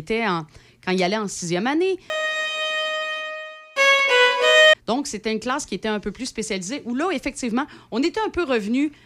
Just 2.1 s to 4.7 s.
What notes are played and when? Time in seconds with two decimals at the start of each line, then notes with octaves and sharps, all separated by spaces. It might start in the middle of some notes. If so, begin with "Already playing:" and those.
Already playing: D#5
3.77 C#5
4.09 B4
4.42 D#5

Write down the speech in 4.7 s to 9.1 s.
Donc, c'était une classe qui était un peu plus spécialisée, où là, effectivement, on était un peu revenu